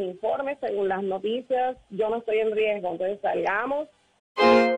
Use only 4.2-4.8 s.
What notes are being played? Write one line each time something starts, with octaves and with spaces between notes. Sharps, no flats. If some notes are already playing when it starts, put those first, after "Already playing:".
A#3 F4 G#4 C5 C6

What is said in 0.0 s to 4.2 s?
informes, según las noticias, yo no estoy en riesgo, entonces salgamos,